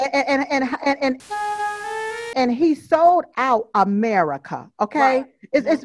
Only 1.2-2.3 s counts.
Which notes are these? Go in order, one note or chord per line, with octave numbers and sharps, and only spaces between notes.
G#4
G#4
A4
A#4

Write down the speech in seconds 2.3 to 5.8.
and he sold out America. Okay, right. it's, it's